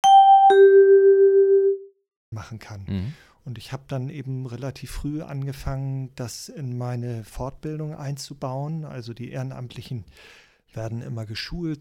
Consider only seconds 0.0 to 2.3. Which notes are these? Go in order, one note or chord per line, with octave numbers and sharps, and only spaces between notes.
G5
G4